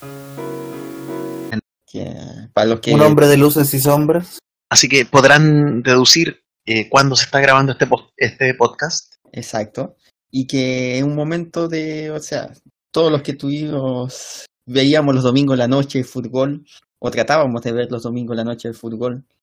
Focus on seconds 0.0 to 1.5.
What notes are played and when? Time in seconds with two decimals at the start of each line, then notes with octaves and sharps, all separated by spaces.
0.02 C#3
0.37 F#3 B3 E4 A#4
0.72 C#3
1.08 F#3 B3 E4 A#4